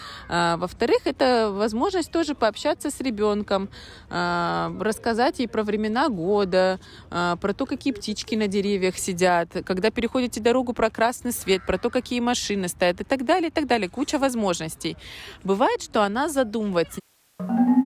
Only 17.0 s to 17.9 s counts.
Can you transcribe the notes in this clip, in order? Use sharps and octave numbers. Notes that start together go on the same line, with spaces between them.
F#3
A#3
B3
C4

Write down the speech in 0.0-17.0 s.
Э, во-вторых, это возможность тоже пообщаться с ребенком, э, рассказать ей про времена года, про то, какие птички на деревьях сидят, когда переходите дорогу, про красный свет, про то, какие машины стоят и так далее, и так далее. Куча возможностей. Бывает, что она задумывается.